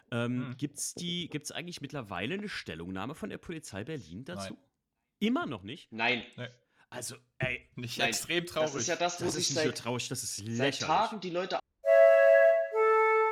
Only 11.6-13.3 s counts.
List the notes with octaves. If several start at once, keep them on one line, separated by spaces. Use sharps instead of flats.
C#5 E5
A4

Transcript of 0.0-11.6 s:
Ähm, hm. Gibt es eigentlich mittlerweile eine Stellungnahme von der Polizei Berlin dazu? Nein. Immer noch nicht? Nein. Nee. Also, ey, nicht nein, extrem traurig. Das ist ja das, wo das sich seit, traurig, das ist seit Tagen die Leute